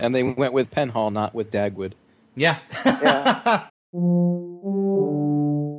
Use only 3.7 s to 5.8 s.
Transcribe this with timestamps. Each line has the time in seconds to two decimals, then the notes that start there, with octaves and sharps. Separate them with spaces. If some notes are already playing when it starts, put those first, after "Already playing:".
3.94 F3
4.63 G3
4.97 D3